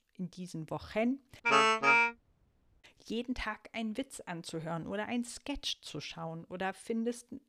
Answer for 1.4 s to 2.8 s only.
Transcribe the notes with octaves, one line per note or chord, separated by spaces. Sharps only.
A#3
C#3 A3
C#3 A#3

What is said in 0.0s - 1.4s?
in diesen Wochen,